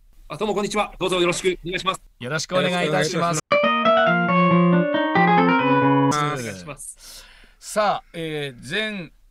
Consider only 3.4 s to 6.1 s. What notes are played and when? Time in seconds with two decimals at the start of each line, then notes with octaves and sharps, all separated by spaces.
3.52 D5
3.63 A#3 D#5
3.85 A#3 E5
3.97 F#5
4.07 F3 F5
4.28 F3 C#5
4.51 F3
4.73 D4
4.94 D#4
5.15 F3 G4
5.27 G#4
5.37 C4 A4
5.49 A#4
5.59 C#3 B4
5.82 C#3